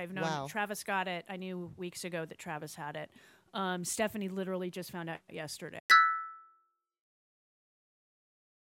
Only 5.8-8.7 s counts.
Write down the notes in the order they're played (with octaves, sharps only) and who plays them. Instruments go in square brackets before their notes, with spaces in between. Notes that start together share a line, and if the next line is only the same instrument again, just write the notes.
[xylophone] E6 F#6 G#6 A6 B6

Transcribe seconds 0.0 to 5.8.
I've known Wow. Travis got it. I knew weeks ago that Travis had it. Um, Stephanie literally just found out yesterday.